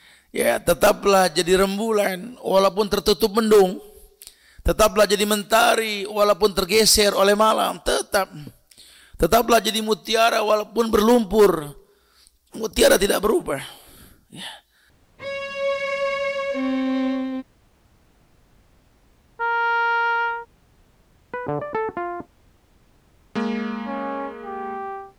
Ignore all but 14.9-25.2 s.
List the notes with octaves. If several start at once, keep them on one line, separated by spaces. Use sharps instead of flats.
C#5
C4
A#4
B4
D3
D5
A4
F4
G#3 A#3
C#4
G4